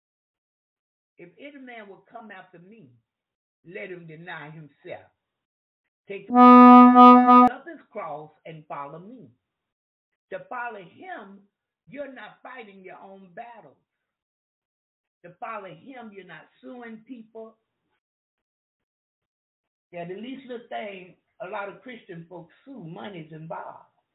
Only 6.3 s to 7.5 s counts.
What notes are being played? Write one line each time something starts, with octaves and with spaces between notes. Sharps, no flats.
B3
B3
B3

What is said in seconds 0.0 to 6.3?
if any man will come after me, let him deny himself. Take